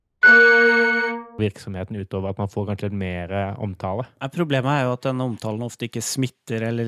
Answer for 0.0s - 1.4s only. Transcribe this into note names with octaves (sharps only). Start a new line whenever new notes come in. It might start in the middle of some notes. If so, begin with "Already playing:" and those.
A#3 F#6 C#7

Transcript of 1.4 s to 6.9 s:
virksomheten utover at man får kanskje litt mer omtale. Problemet er jo at denne omtalen ofte ikke smitter eller